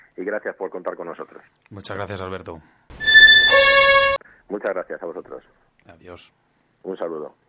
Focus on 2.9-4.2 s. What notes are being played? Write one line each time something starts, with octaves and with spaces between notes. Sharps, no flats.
A6
C#5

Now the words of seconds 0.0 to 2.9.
y gracias por contar con nosotros. Muchas gracias, Alberto.